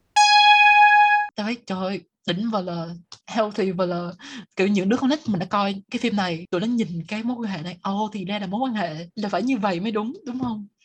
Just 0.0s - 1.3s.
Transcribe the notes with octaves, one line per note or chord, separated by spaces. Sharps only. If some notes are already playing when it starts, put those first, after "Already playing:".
G#5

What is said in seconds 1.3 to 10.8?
Tao thấy, trời ơi, đỉnh và là healthy và là, kiểu, những đứa con nít mình đã coi cái phim này, tụi nó nhìn cái mối quan hệ này, ồ, thì ra là mối quan hệ là phải như vậy mới đúng đúng không?